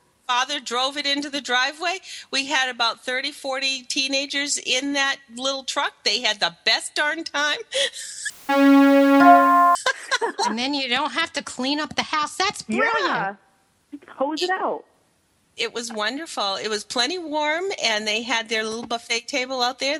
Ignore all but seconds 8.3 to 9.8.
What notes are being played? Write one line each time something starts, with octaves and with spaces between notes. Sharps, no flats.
C#4
F4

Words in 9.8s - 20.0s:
and then you don't have to clean up the house. That's brilliant. Yeah. Hose it out. It was wonderful. It was plenty warm, and they had their little buffet table out there.